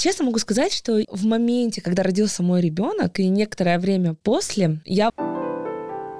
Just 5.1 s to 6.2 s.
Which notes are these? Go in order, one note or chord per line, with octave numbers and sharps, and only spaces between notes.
E3 G3 B3 D4 A5
C5
B4
A4
G4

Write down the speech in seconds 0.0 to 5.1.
Честно могу сказать, что в моменте, когда родился мой ребенок, и некоторое время после, я